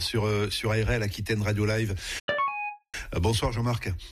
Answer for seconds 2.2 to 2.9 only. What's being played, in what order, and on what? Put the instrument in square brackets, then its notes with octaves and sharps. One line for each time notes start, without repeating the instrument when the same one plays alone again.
[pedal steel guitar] D5
C#6
G#5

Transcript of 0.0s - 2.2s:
sur, sur ARL Aquitaine Radio Live.